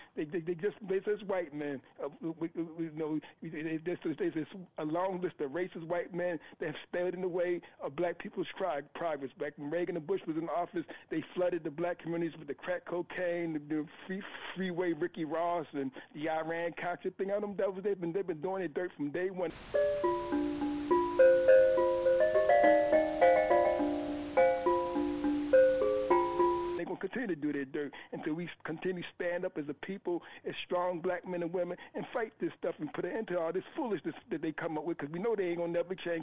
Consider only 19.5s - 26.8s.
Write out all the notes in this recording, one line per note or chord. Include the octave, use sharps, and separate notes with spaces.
G#4 D5
F4
D4
D4
F4
C5
C5 D#5
F4
C5
D#5
G4 D#5
D5 F5
D#4 D5 F5
D#4 D#5 G5
C5 F5 G#5
D#5 G5
F4 D5 F5
D#5 G5
D4
D4
C5 F5 G#5
F4
D4
D4
C5
G#4
F4 G5 A#5
F4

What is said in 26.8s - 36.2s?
They're gonna continue to do their dirt until we continue to stand up as a people, as strong black men and women, and fight this stuff and put an end to all this foolishness that they come up with. Because we know they ain't gonna never change.